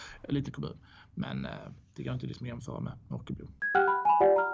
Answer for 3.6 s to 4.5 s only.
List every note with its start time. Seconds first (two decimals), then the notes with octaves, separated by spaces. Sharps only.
3.62 G#6
3.75 G4 F#5 G5 F6 F#6
3.88 B5
4.05 G#5 B5
4.20 F4 G4 D5 F#5
4.36 A#5 F6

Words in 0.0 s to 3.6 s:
en liten kommun. Men det går inte liksom att jämföra med Ockelbo.